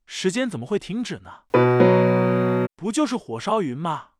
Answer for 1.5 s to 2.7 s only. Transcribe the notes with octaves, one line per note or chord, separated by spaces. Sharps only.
B2 B4
F#3 B4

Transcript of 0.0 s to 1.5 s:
时间怎么会停止呢？